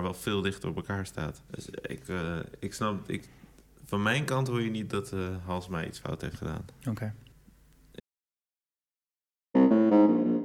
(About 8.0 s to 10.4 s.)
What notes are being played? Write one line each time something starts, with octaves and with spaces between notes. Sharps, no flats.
C2
A2
G#2
A#1
A#1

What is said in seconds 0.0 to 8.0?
wel veel dichter op elkaar staat. Dus ik, eh, ik snap, ik, van mijn kant hoor je niet dat eh Hals mij iets fout heeft gedaan. Oké.